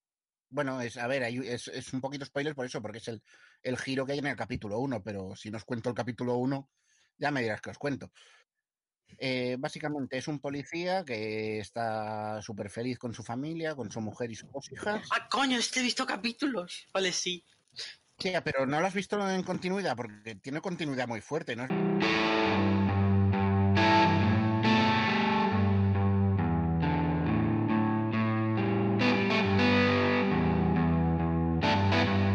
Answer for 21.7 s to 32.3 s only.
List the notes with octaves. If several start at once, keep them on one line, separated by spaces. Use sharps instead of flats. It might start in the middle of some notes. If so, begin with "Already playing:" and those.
Already playing: E3 G3
G3 E4 A4
G2
G2
G2
E3 E4 A4
A2
B2 A3
G3
G2
G2
E2
D3
A2
A2
A2
G3
G3 B3
A3
G2
B3
G3
E2
E2
E2
G2 A3 D4
B3 E4
G2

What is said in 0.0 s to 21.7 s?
Bueno, es, a ver, hay- es, es un poquito spoiler por eso, porque es el, el giro que hay en el capítulo 1, pero si no os cuento el capítulo 1, ya me dirás que os cuento. Eh, básicamente es un policía que está súper feliz con su familia, con su mujer y sus dos hijas. Ah, coño, este he visto capítulos. Vale, sí. Sí, pero no lo has visto en continuidad, porque tiene continuidad muy fuerte, no es